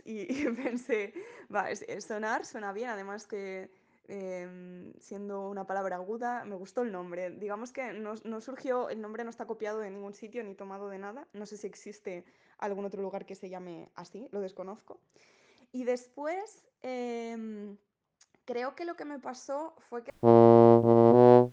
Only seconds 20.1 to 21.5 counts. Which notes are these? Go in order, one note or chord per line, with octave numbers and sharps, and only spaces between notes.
A#2
A#2
B2